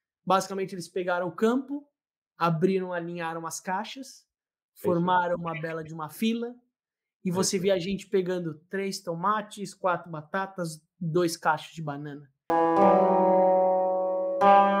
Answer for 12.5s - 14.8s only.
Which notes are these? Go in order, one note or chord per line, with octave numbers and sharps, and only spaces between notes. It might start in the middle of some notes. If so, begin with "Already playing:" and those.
Already playing: E3
F#3 G3
G3